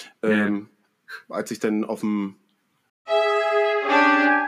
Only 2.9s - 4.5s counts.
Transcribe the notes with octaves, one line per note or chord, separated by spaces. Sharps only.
G#4 E5
C#4 D4 G4
G#5